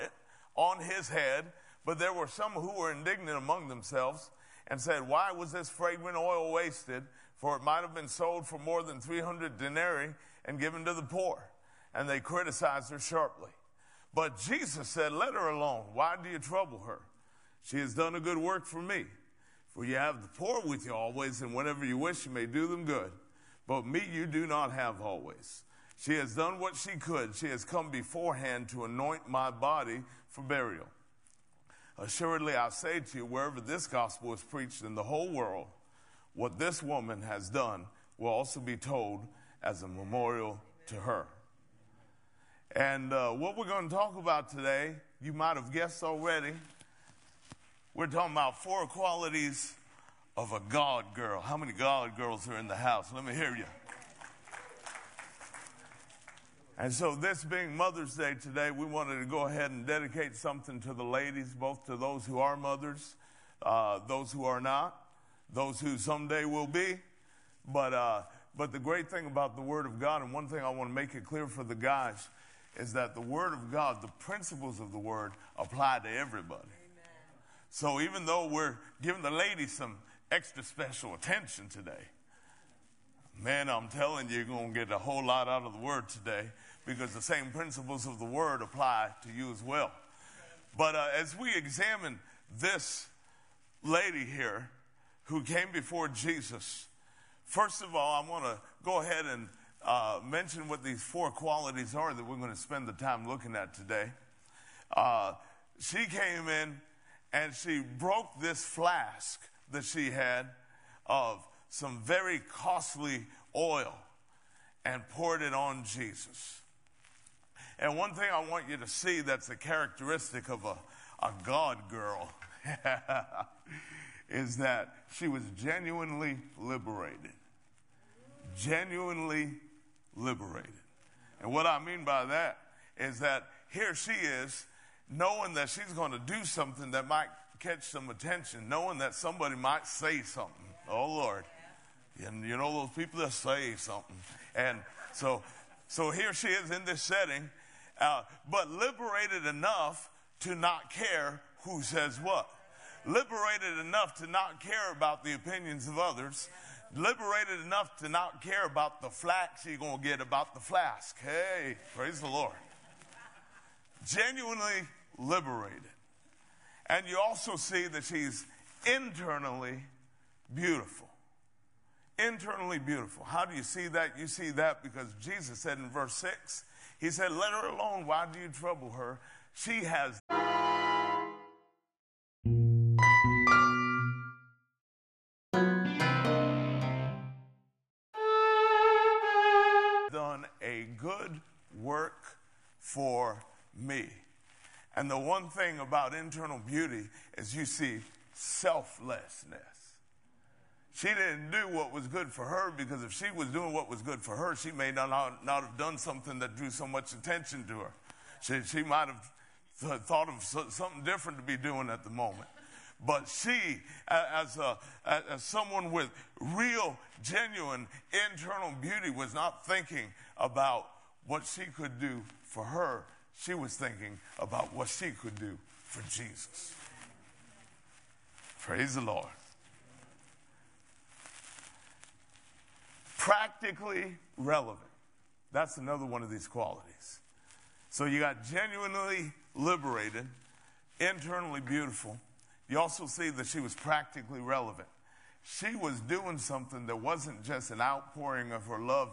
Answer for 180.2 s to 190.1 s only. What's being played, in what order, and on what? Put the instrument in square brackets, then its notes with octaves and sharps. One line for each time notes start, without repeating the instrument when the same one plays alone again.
[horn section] G#2 E3 F4 F5 B5
[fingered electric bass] A#2
[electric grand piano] B5 B6
[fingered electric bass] B2
[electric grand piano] D6 F6
[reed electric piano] F#3 F4 G#6 [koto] B3
[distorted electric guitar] D4
[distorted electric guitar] C2 [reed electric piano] E3 [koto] C4 F4 B4
[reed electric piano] A#3 D4 [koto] D#5
[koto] C3
[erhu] A4
G#4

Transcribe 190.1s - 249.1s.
done a good work for me. And the one thing about internal beauty is you see selflessness. She didn't do what was good for her because if she was doing what was good for her, she may not, not have done something that drew so much attention to her. She, she might have th- thought of something different to be doing at the moment. But she, as, a, as someone with real, genuine internal beauty, was not thinking about what she could do for her she was thinking about what she could do for Jesus. Praise the Lord. Practically relevant. That's another one of these qualities. So you got genuinely liberated, internally beautiful. You also see that she was practically relevant. She was doing something that wasn't just an outpouring of her love